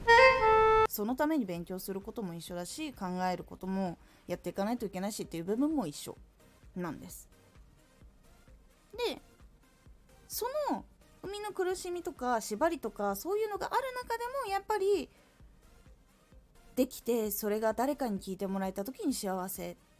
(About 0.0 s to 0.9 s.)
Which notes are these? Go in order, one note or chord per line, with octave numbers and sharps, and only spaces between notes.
A#4
C5
A4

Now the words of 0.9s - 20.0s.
そのために勉強することも一緒だし考えることもやっていかないといけないしっていう部分も一緒なんです。でその生みの苦しみとか縛りとかそういうのがある中でもやっぱりできてそれが誰かに聞いてもらえた時に幸せっ